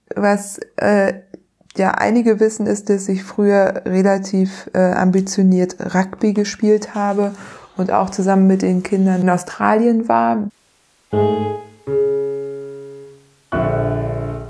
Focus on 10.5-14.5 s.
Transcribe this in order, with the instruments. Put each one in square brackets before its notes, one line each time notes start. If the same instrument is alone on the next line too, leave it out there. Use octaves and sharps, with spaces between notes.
[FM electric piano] G#2 G#3 A3 [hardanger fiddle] G#4
[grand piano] C#3
A#1 D3 F3 E5 C#6 F#6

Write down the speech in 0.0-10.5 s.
Was äh, ja einige wissen, ist, dass ich früher relativ äh, ambitioniert Rugby gespielt habe und auch zusammen mit den Kindern in Australien war.